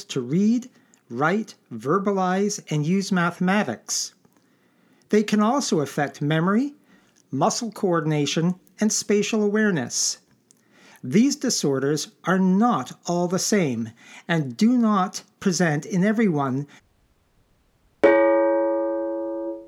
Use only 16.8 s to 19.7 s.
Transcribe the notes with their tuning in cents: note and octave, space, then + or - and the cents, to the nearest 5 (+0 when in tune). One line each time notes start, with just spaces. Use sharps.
E4 +25 G#4 +45 C#5 +0